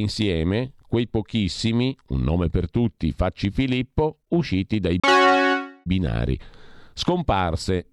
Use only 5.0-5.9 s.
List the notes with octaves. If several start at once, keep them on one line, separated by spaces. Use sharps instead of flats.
C#4 F#4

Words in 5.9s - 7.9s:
binari. Scomparse,